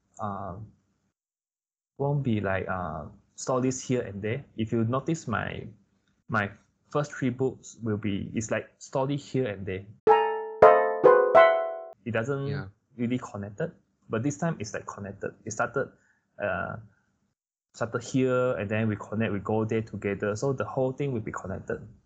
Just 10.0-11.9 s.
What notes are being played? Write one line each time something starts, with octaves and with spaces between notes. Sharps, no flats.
A4 G#5 A#5
A4 C5 D#5 F5 B5
F#4 G#4 B4 C5
E5 F#5 C6